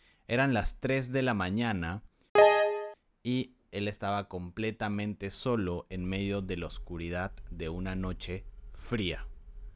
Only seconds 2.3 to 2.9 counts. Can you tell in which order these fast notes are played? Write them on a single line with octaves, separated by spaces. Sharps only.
G#4 D#5 A5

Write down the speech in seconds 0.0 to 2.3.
Eran las 3 de la mañana